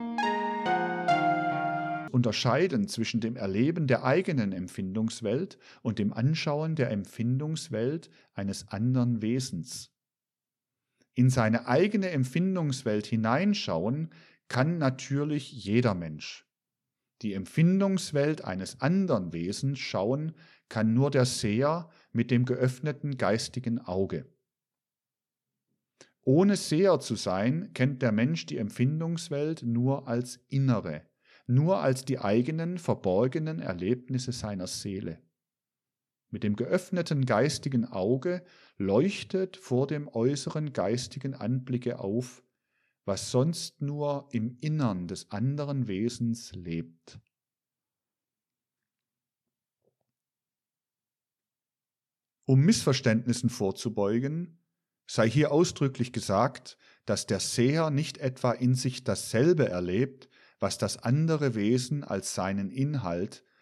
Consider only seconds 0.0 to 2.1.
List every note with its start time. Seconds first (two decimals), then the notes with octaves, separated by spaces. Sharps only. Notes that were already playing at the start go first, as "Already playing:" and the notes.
Already playing: A#3
0.18 G#5
0.23 G#3 A#5
0.66 F3 F#5
1.08 D#3 F5
1.51 D#3